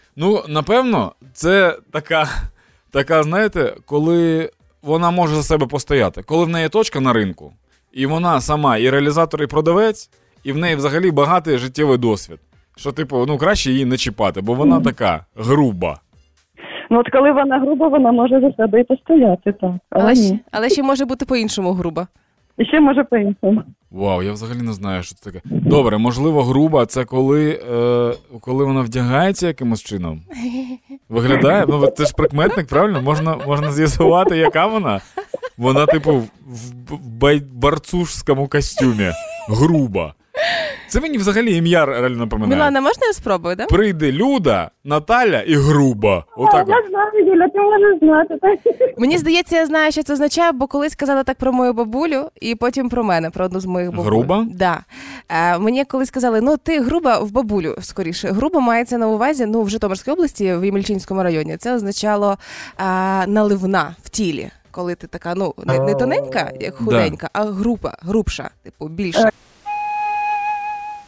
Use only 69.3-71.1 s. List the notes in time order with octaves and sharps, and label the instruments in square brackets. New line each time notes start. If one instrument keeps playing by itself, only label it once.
[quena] G#5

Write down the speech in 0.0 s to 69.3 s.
Ну, напевно, це така, така, знаєте, коли вона може за себе постояти, коли в неї точка на ринку, і вона сама і реалізатор, і продавець, і в неї взагалі багатий життєвий досвід. Що, типу, ну краще її не чіпати, бо вона така груба. Ну от коли вона груба, вона може за себе і постояти, так. Але, Але, ні. ще, але ще може бути по-іншому грубо. І ще може по-іншому. Вау, я взагалі не знаю, що це таке. Добре, можливо, груба це коли, е, коли вона вдягається якимось чином. Виглядає? Ну, це ж прикметник, правильно? Можна, можна з'ясувати, яка вона. Вона, типу, в, в в барцушському костюмі. Груба. Це мені взагалі ім'я реально напоминає. Мілана, можна я спробую, да? Прийде Люда, Наталя і груба. Отак. от. Я знаю, Юля, ти можеш знати. Мені здається, я знаю, що це означає, бо колись казала так про мою бабулю, і потім про мене, про одну з моїх бабуль. Груба? Да. Е, мені колись сказали, ну ти груба в бабулю скоріше. Груба мається на увазі, ну в Житомирській області, в Ємельчинському районі. Це означало е, наливна в тілі. Коли ти така, ну не, не тоненька, як худенька, а груба, грубша, типу більша.